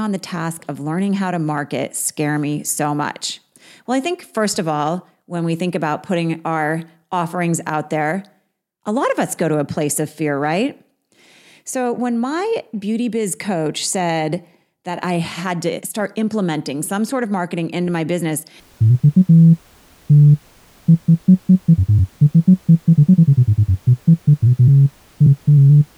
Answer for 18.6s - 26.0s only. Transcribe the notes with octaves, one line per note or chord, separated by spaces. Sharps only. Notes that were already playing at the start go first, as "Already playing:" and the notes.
A2
B2
D3
F#3
E3
D3
E3
E3
F#3
F#3
E3
F#2
G#2
F#2
D3
E3
F#3
E3
E3
D3
F#3
E3
C#3
B2
G#2
G#2
F#2
B2
E3
D3
A2
B2
B2
C#3
D3
C#3
D3
C#3
D3